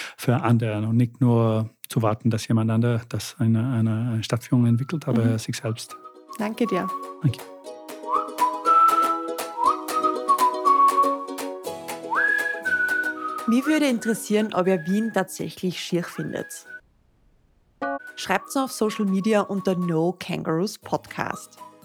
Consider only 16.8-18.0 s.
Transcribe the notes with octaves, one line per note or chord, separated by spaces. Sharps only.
C#4 F5 D6 F#6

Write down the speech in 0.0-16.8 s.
für andere und nicht nur zu warten, dass jemand anderes das eine, eine Stadtführung entwickelt, aber mhm. sich selbst. Danke dir. Danke. Mich würde interessieren, ob ihr Wien tatsächlich schier findet.